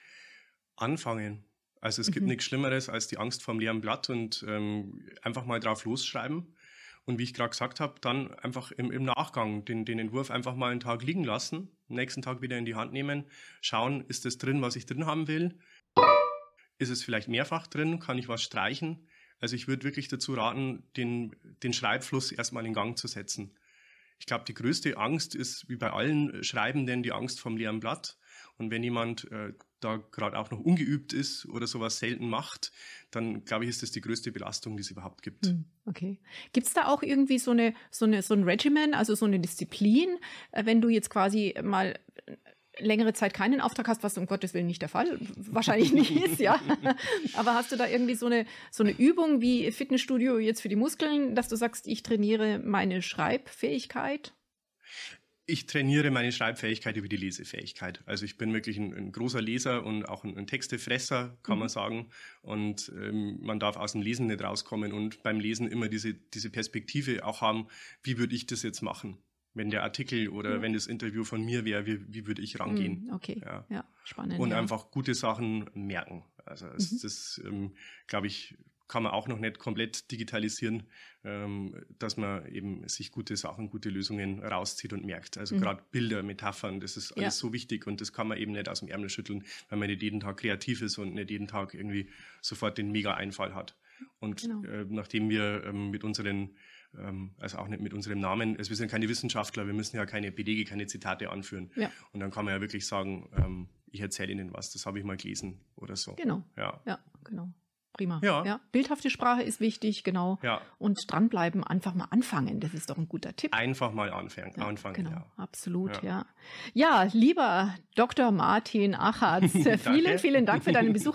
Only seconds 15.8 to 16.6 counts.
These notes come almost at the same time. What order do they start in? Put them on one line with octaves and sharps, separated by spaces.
B4 D#5 D5